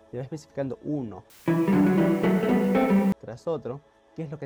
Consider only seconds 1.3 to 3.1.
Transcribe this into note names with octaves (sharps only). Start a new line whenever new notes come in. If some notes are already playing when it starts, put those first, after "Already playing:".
E3
G3
D3 F#3
F#3
E3 G3
F#3 A3
A3
G3 B3
A3 C4
G3